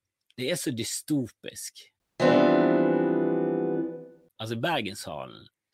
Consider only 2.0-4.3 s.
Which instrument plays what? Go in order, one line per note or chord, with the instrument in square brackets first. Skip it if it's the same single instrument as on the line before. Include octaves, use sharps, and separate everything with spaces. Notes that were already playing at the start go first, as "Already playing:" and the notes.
[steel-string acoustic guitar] E3 F3 G3 B3 C4 D4